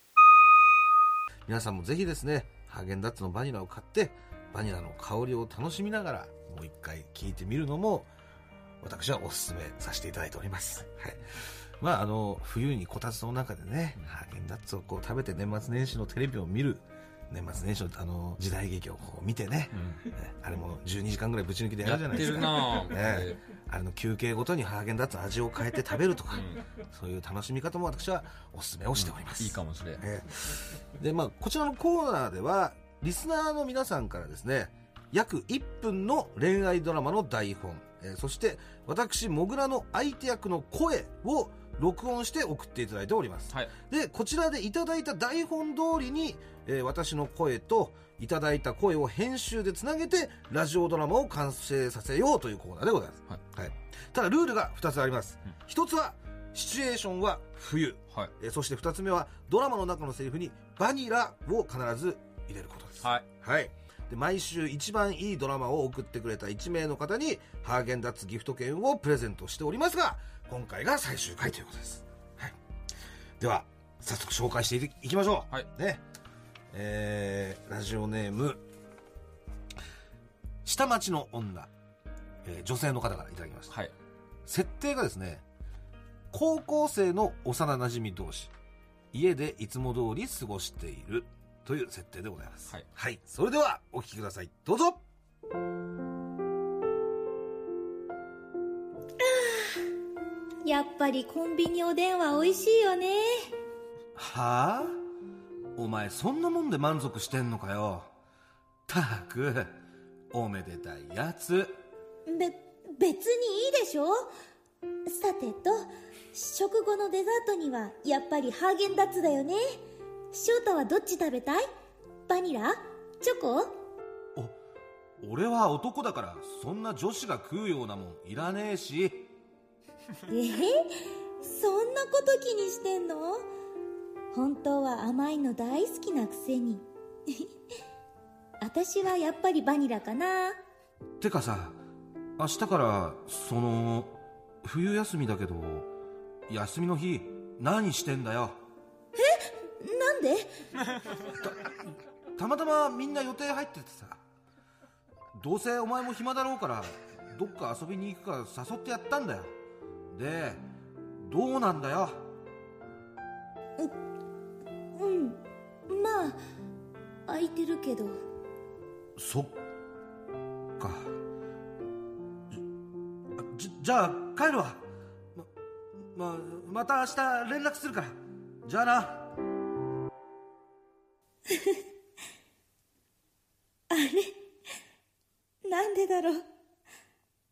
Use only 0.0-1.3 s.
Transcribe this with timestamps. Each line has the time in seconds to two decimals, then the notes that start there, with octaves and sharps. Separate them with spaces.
0.17 D#6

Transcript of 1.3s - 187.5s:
皆さんもぜひですね、ハーゲンダッツのバニラを買って、バニラの香りを楽しみながら、もう一回聞いてみるのも、私はお勧めさせていただいております。はい。まあ、あの、冬にこたつの中でね、ハーゲンダッツをこう食べて年末年始のテレビを見る、年末年始のあの、時代劇をこう見てね、ねあれも12時間ぐらいぶち抜きでやるじゃないですか。ねあれの休憩ごとにハーゲンダッツの味を変えて食べるとか、そういう楽しみ方も私はお勧めをしております。いいかもしれん。ええで、まあ、こちらのコーナーでは、リスナーの皆さんからですね、約1分の恋愛ドラマの台本、えーそして、私、モグラの相手役の声を録音して送っていただいております。はい。で、こちらでいただいた台本通りに、えー私の声といただいた声を編集でつなげて、ラジオドラマを完成させようというコーナーでございます。はい。ただ、ルールが2つあります。1つは、シチュエーションは冬。はい。えーそして2つ目は、ドラマの中のセリフにバニラを必ず 入れることです。はい。はい。で、毎週一番いいドラマを送ってくれた1名の方に、ハーゲンダッツギフト券をプレゼントしておりますが、今回が最終回ということです。はい。では、早速紹介していいきましょう。はいね。えー、ラジオネーム、下町の女、えー女性の方からいただきました。はい。設定がですね、高校生の幼馴染同士、家でいつも通り過ごしているという設定でございます。はいはい。それでは、お聞きください。どうぞやっぱりコンビニおでんは美味しいよね。はあ？お前そんなもんで満足してんのかよ。たく、おめでたいやつ。べ、別にいいでしょさてと、食後のデザートにはやっぱりハーゲンダッツだよね。翔太はどっち食べたい？バニラ？チョコ？お、俺は男だからそんな女子が食うようなもんいらねえし。えーそんなこと気にしてんの？本当は甘いの大好きなくせに。私はやっぱりバニラかな。てかさ、明日から、その、冬休みだけど、休みの日、何してんだよ？なんで？たまたまみんな予定入っててさ。どうせお前も暇だろうから、どっか遊びに行くか誘ってやったんだよ。で、どうなんだよ？うん。まあ、空いてるけど。そっか。じ、じじゃあ帰るわ。ま、ま、また明日連絡するから。じゃあな。なんでだろう。